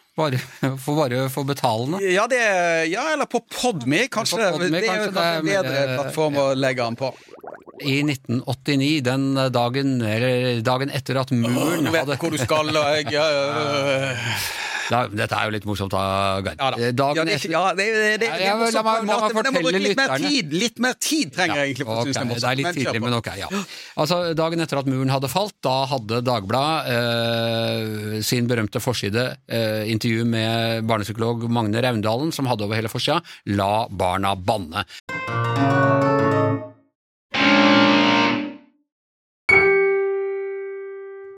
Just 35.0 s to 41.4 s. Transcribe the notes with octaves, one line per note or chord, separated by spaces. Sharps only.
C5
A#2
A#5
C#3
F#4
A3
A4
A2
D#5
A#2 F3 G#3 C#4 D4
G4 C#7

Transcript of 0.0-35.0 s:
Bare, for bare for betalende? Ja, det, ja eller på Podme, kanskje. På Podme, det, er jo kanskje en bedre plattform å legge den på i 1989, den dagen, eller dagen etter at muren hadde Vet hvor du skal, og jeg da, dette er jo litt morsomt, da, Geir. Ja, da. Ja, det, ja, det, det, det, ja, måte, men det må bruke litt mer tid! Litt mer tid trenger jeg egentlig Okay, det er litt tidlig, men ok, ja. Altså, Dagen etter at muren hadde falt, da hadde Dagbladet eh, sin berømte forside, eh, intervju med barnepsykolog Magne Raundalen, som hadde over hele forsida, 'La barna banne'.